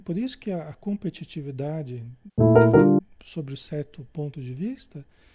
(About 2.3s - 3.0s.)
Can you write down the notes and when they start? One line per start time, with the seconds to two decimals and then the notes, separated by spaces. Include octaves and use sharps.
2.38 A#2 A3 E4
2.55 A#4
2.73 D3 G3 D4 F4 A#4